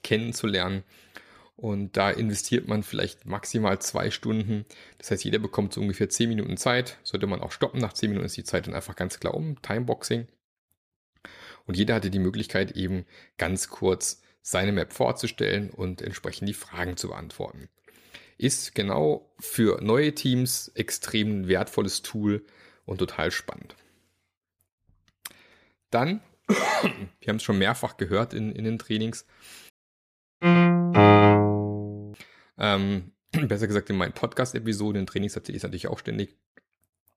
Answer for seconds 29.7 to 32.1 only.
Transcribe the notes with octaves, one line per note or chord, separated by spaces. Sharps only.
F3
G#2